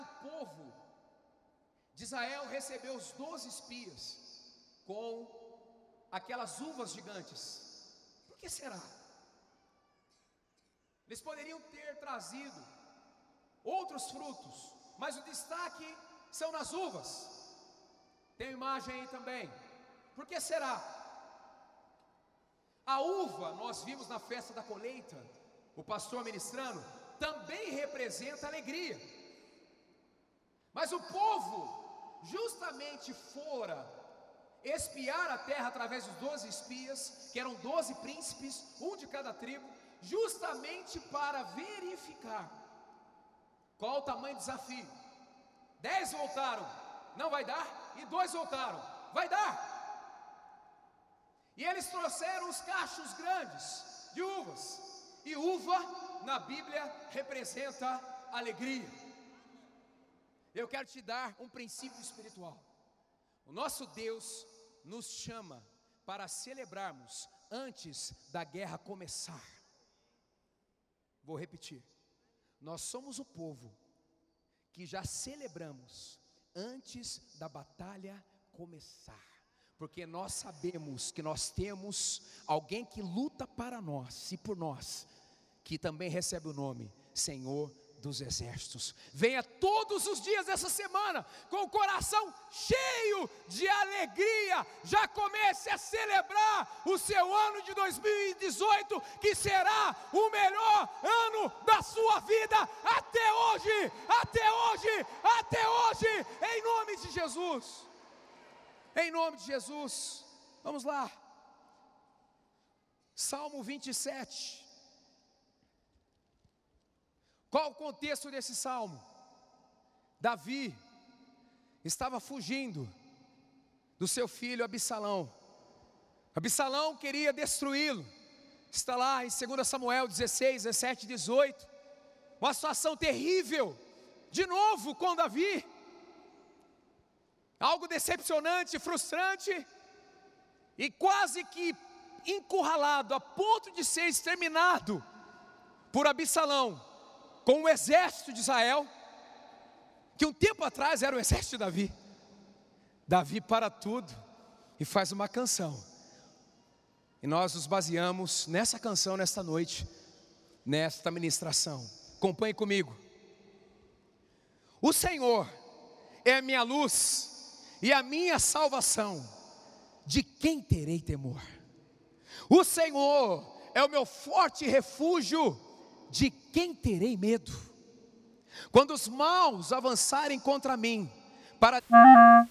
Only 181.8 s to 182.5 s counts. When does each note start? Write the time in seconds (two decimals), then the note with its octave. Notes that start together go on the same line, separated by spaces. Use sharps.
181.92 A#3
182.04 C4
182.15 A#3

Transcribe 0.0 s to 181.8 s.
o povo de Israel recebeu os doze espias com aquelas uvas gigantes? Por que será? Eles poderiam ter trazido outros frutos, mas o destaque são nas uvas. Tem imagem aí também. Por que será? A uva, nós vimos na festa da colheita, o pastor ministrando, também representa alegria. Mas o povo justamente fora espiar a terra através dos doze espias, que eram doze príncipes, um de cada tribo, justamente para verificar qual o tamanho do desafio. Dez voltaram, não vai dar, e dois voltaram, vai dar. E eles trouxeram os cachos grandes de uvas, e uva na Bíblia representa alegria. Eu quero te dar um princípio espiritual. O nosso Deus nos chama para celebrarmos antes da guerra começar. Vou repetir. Nós somos o povo que já celebramos antes da batalha começar. Porque nós sabemos que nós temos alguém que luta para nós e por nós, que também recebe o nome Senhor dos exércitos. Venha todos os dias dessa semana com o coração cheio de alegria. Já comece a celebrar o seu ano de 2018, que será o melhor ano da sua vida até hoje, até hoje, até hoje, em nome de Jesus. Em nome de Jesus. Vamos lá. Salmo 27. Qual o contexto desse salmo? Davi estava fugindo do seu filho Absalão. Absalão queria destruí-lo. Está lá em 2 Samuel 16, 17, 18. Uma situação terrível. De novo com Davi. Algo decepcionante, frustrante. E quase que encurralado, a ponto de ser exterminado por Absalão com o exército de Israel, que um tempo atrás era o exército de Davi. Davi para tudo e faz uma canção. E nós nos baseamos nessa canção nesta noite, nesta ministração. Acompanhe comigo. O Senhor é a minha luz e a minha salvação. De quem terei temor? O Senhor é o meu forte refúgio de quem terei medo? Quando os maus avançarem contra mim para